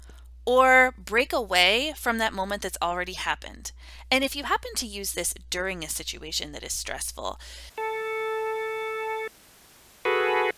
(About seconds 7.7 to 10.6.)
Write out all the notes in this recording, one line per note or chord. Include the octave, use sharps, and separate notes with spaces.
A4
F#4 G#4 A4 B4